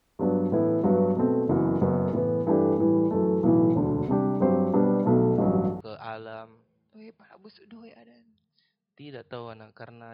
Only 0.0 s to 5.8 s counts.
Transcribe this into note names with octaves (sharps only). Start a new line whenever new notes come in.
G2 F#3 B3 D4
A2 E3 B3 E4
G2 F#3 B3 F#4 B4
B2 A3 C4
F#1 F#2 E3 B3 F#4
F#1 F#2 F#3 B3 F#4
A2 E3 B3
G2 E3 A3 D4 G4
A2 E3 G3
F#2 E3 A3
B1 A2 E3
E1 D2 D3
C3 G3 D4 G4
G2 F#3 C4 G4 C5
B2 G3 B3 D4 F#4
B1 B2 A3
A1 G2 F#3